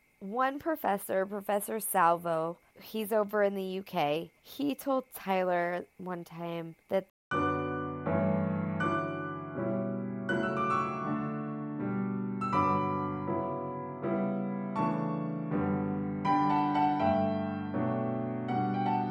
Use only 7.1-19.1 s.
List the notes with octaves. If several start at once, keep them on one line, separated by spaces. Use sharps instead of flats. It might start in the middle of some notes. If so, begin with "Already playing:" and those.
F#2 D3 F#3 B3 D4 D6 F#6
G2 E3 A3 C#4 E4
D3 F#3 C#4 E4 D6 F#6
B2 G3 C#4 E4
C#3 F#3 A3 E4 F#6
E6
D6
C#6 E6
D3 A3 D4
B2 G3 D4
E6
G2 D3 F#3 B3 B5 D6
C#3 F#3 B3 E4
C#3 G3 B3 E4
C#3 E3 A3 D4 A5 C#6
F#2 D3 G3 B3
D3 G3 D4 G5 B5
F#5 A5
F#5 A5
G2 D3 A3 E5 G5
B2 F#3 A3 D4
B2 G3 D4 F#5
G5
F#5 A5